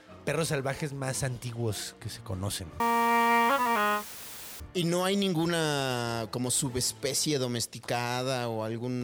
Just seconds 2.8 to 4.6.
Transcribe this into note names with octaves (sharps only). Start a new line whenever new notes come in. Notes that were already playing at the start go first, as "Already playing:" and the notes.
Already playing: A#3
C#4
B3
A#3
G#3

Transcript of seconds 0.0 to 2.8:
perros salvajes más antiguos que se conocen.